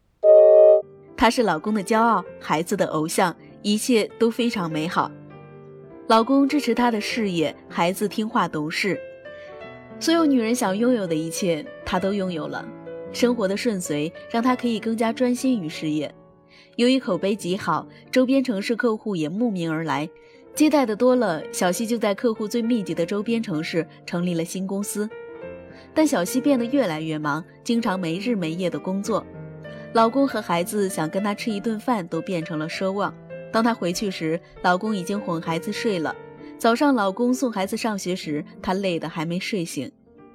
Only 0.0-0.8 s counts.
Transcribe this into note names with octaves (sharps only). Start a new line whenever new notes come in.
G4 A4 C#5 D#5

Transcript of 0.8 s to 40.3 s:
她是老公的骄傲，孩子的偶像，一切都非常美好。老公支持她的事业，孩子听话懂事，所有女人想拥有的一切，她都拥有了。生活的顺遂让她可以更加专心于事业。由于口碑极好，周边城市客户也慕名而来。接待的多了，小西就在客户最密集的周边城市成立了新公司。但小西变得越来越忙，经常没日没夜的工作，老公和孩子想跟她吃一顿饭都变成了奢望。当她回去时，老公已经哄孩子睡了。早上老公送孩子上学时，她累得还没睡醒。